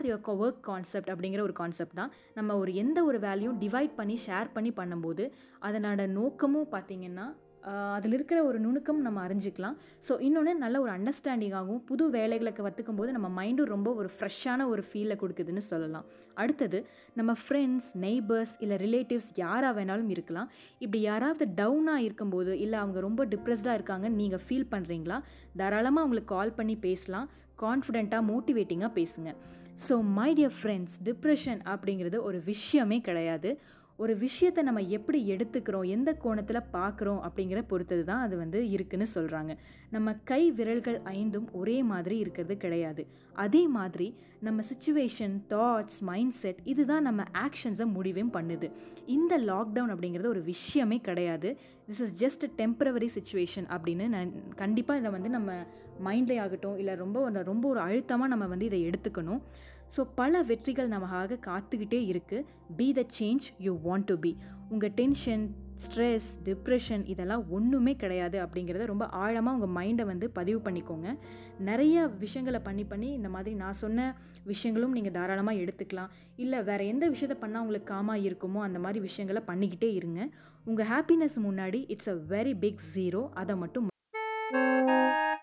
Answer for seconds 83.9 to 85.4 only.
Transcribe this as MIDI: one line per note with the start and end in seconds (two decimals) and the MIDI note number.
84.14 84.50 69
84.53 85.08 60
84.53 84.80 69
84.53 84.80 72
84.53 84.80 73
84.87 85.33 63
84.87 85.33 80
84.87 85.33 82